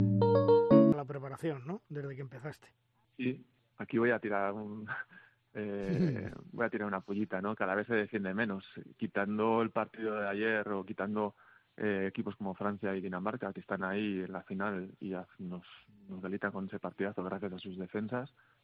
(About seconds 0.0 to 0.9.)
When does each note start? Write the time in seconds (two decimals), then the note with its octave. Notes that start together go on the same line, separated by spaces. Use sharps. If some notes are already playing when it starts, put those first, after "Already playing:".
Already playing: A2 G3 D4
0.22 A#4
0.35 C#5
0.48 A#4
0.71 D3 A3 C#4 E4 C#5